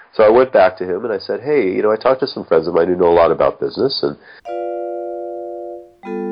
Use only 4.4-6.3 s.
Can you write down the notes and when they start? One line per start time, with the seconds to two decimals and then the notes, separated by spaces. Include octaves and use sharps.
4.45 F4 B4 D5 F5
6.03 G3 B3 F4 A4